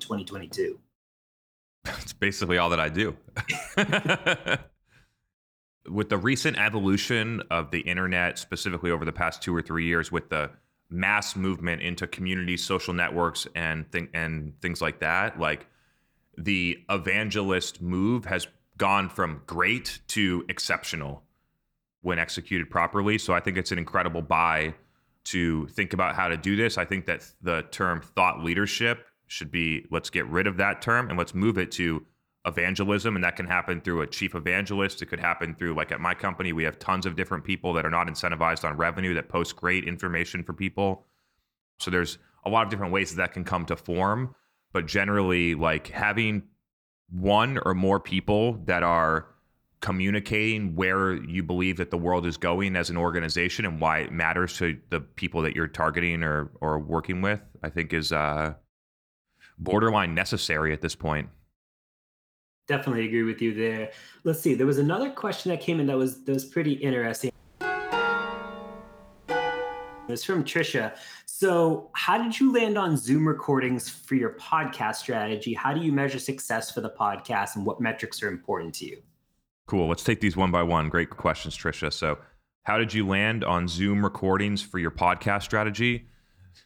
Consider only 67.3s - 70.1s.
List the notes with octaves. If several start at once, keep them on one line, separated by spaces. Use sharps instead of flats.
F#4 G#4
G3 A3 A#4 G#5 A#5
D4 B4 G5 G#5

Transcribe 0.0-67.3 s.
2022? It's basically all that I do. with the recent evolution of the internet, specifically over the past two or three years, with the mass movement into community social networks and th- and things like that, like the evangelist move has gone from great to exceptional when executed properly. So I think it's an incredible buy to think about how to do this. I think that the term thought leadership should be let's get rid of that term and let's move it to evangelism and that can happen through a chief evangelist. It could happen through like at my company we have tons of different people that are not incentivized on revenue that post great information for people. So there's a lot of different ways that that can come to form. But generally like having one or more people that are communicating where you believe that the world is going as an organization and why it matters to the people that you're targeting or or working with i think is uh borderline necessary at this point definitely agree with you there. Let's see. There was another question that came in that was that was pretty interesting.